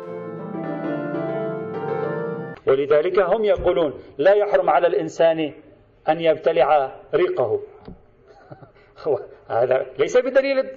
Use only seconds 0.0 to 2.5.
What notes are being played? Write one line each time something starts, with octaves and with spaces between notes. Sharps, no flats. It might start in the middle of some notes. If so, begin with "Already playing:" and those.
Already playing: F3 A4 C5
A#2
E3
G3
E3 E4 G4
D4
G3
E4
D3 D4 F4
F3
D3 E4 G4
G3 F4 A4
F3
A2
D3 G4 A#4
F3 A4 C5
E3 A#4 D5
G3
C3